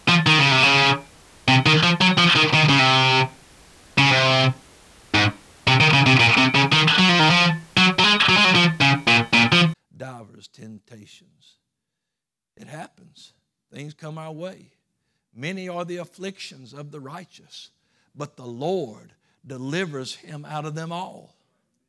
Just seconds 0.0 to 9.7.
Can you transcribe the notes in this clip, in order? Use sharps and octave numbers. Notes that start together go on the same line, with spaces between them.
F3
D#3
C#3
C3
C#3
C3
D#3
F3
F#3
F3
D#3
D#3
C#3
C3
C#3
C3
G#2
C3
D#3
C#3
C3
A#2
C3
C#3
D#3
F#3
F3
D#3
F3
F#3
F#3
G#3
F#3
G#3
F#3
F3
C#3
A#2
A#2
F3